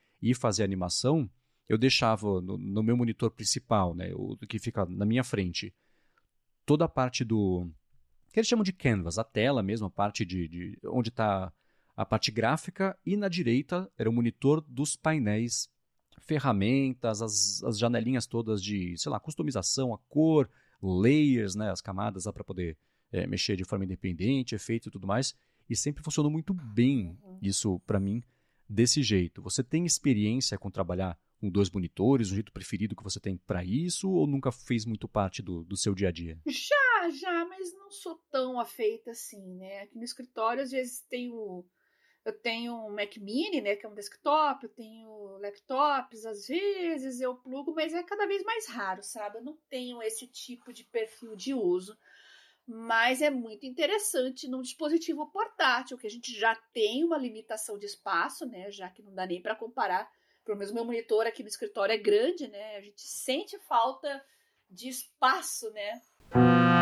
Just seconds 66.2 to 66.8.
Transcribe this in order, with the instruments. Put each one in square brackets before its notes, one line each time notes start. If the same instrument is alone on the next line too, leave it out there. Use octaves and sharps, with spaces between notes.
[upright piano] B2 [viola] F3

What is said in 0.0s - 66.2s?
e fazer animação, eu deixava no, no meu monitor principal, né, o que fica na minha frente, toda a parte do que eles chamam de canvas, a tela mesmo, a parte de, de onde está a parte gráfica, e na direita era o monitor dos painéis, ferramentas, as, as janelinhas todas de, sei lá, customização, a cor, layers, né, as camadas para poder é, mexer de forma independente, efeitos e tudo mais. E sempre funcionou muito bem isso para mim desse jeito. Você tem experiência com trabalhar com dois monitores, um jeito preferido que você tem para isso, ou nunca fez muito parte do, do seu dia a dia? Já, já, mas não sou tão afeita assim, né? Aqui no escritório, às vezes, tenho. Eu tenho um Mac Mini, né, que é um desktop, eu tenho laptops, às vezes eu plugo, mas é cada vez mais raro, sabe? Eu não tenho esse tipo de perfil de uso. Mas é muito interessante num dispositivo portátil, que a gente já tem uma limitação de espaço, né, já que não dá nem para comparar pelo menos meu monitor aqui no escritório é grande, né? A gente sente falta de espaço, né?